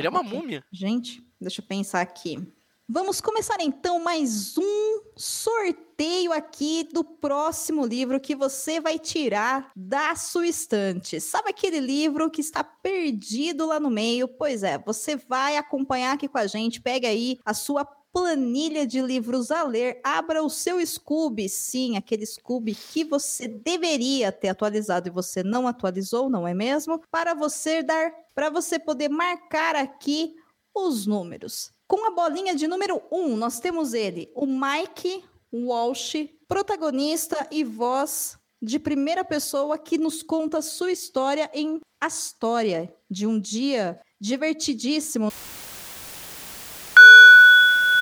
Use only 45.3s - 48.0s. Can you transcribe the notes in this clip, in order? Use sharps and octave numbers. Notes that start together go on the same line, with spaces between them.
F#6